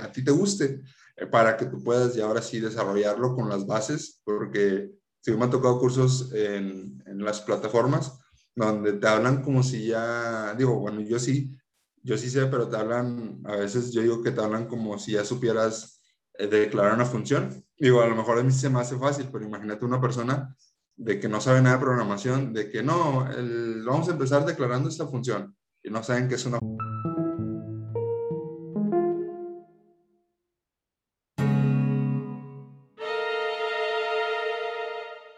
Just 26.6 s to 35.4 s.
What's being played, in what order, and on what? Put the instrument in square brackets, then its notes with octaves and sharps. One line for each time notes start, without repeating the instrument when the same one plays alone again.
[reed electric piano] A2
E6
E3
E4
A2
A#4
E3
G#3
F4
[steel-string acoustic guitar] C#3 G#3 B3 C#5
[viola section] A4 A#4 D#5 F5 A#5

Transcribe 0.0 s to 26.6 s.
a ti te guste eh, para que tú puedas ya ahora sí desarrollarlo con las bases, porque si me han tocado cursos en, las plataformas donde te hablan como si ya, digo, bueno, yo sí, yo sí sé, pero te hablan, a veces yo digo que te hablan como si ya supieras eh, declarar una función. Digo, a lo mejor a mí se me hace fácil, pero imagínate una persona de que no sabe nada de programación, de que no, vamos a empezar declarando esta función y no saben qué es una